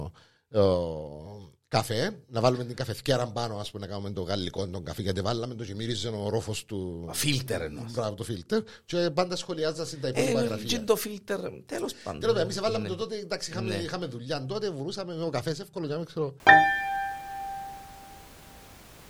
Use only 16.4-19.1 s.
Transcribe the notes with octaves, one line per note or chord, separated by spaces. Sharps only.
G5 A6